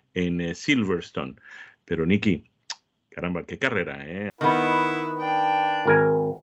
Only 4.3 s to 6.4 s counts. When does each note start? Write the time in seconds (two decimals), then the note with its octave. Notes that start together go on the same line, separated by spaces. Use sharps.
4.41 D#3 B3 E4 B4 F#5
5.19 D4 G5
5.86 G#1 A#4 G#5